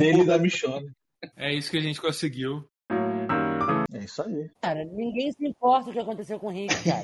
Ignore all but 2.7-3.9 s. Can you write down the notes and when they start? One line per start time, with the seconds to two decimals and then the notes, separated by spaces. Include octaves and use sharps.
2.90 A2 F#3 A#3
3.29 F#2 D#3 G3 A#3 E6
3.61 D6
3.68 C#3 E3 A3 D#6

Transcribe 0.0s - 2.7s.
Dele e da Michonne. É isso que a gente conseguiu.